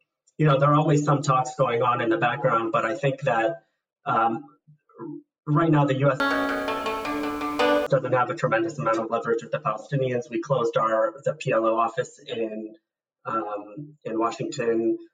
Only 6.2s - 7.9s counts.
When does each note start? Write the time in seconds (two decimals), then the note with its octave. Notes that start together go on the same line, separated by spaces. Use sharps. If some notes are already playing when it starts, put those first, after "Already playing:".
Already playing: A3 C#4
6.31 B2
6.49 B2
6.68 A3
6.86 A3
7.05 D3
7.23 D3
7.41 D3
7.59 D3 B3 D4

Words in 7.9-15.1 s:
doesn't have a tremendous amount of leverage with the Palestinians. We closed our the PLO office in um, in Washington.